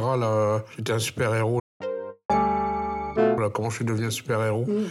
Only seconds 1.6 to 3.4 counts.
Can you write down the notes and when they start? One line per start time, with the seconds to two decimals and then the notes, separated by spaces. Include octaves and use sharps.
1.80 G2 A#4 C5
2.30 D2 G3 A3 G#5 D6 C#7
3.17 B2 A3 F4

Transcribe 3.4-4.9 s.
Là, comment je suis devenu un super-héros,